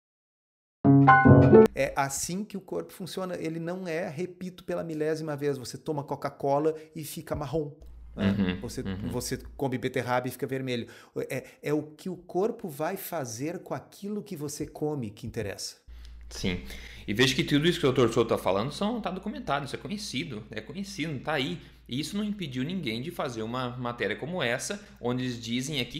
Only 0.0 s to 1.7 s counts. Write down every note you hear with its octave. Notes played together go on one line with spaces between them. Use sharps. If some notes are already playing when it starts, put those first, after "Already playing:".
C#3
G5 C6 F#6
F#1 B1 B2
A3 F#4 A4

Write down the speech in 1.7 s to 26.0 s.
é assim que o corpo funciona. Ele não é, repito pela milésima vez, você toma Coca-Cola e fica marrom. Né? Uhum, você, uhum. você come beterraba e fica vermelho. É, é o que o corpo vai fazer com aquilo que você come que interessa. Sim. E veja que tudo isso que o Dr. Souto está falando está documentado, isso é conhecido, é conhecido, está aí. E isso não impediu ninguém de fazer uma matéria como essa, onde eles dizem aqui